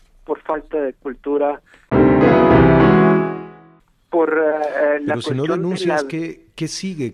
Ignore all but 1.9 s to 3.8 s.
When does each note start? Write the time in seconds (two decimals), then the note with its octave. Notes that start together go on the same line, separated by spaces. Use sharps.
1.91 D2 C3 D#3 G3 C4
2.21 C#3 F#3 B3 E4 G#4
2.50 C2 C3 E3
2.80 E3 G#3 C#4 F#4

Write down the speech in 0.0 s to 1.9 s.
por falta de cultura,